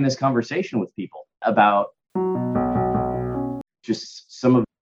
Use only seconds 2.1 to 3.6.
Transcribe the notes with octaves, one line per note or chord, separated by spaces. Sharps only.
F#3
B2
B1
B1
B1
B2
C#4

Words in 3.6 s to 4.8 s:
just some of